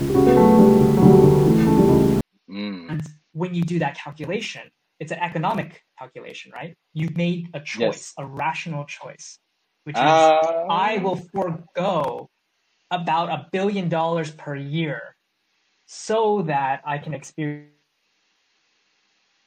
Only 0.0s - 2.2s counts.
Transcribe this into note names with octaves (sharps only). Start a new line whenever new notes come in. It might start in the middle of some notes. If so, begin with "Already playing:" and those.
Already playing: C#2
G4
C#3 F#4
B3
F#3 A3
F#3 G3
D2
F#3
D2 G3
A3
D2
E3 A3
C#2 A3
G3
C#2